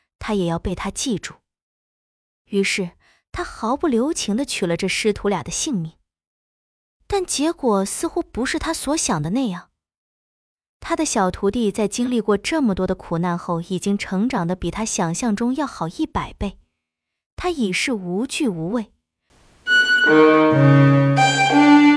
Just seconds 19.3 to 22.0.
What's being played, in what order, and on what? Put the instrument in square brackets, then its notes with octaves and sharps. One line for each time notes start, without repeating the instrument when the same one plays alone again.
[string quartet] F#6
D#3
C#3
G5
D4